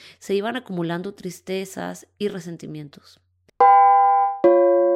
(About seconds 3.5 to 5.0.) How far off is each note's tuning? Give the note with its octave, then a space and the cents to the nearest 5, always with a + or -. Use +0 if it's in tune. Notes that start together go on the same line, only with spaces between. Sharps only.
B4 +0 G5 +25 B5 +40
F4 +0 C#5 +0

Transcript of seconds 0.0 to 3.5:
se iban acumulando tristezas y resentimientos.